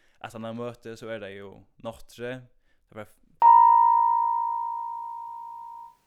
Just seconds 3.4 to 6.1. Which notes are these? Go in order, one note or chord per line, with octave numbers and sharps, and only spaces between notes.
A#5 B5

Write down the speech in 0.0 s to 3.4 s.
att när möte så är det ju nattre. Det var